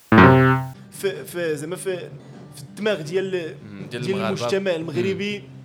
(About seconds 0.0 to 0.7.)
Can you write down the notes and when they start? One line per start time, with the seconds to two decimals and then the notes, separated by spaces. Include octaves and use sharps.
0.12 A2
0.18 F#2
0.24 C3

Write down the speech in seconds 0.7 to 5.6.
في, في زعما في في الدماغ ديال مم، ديال. المجتمع المغربي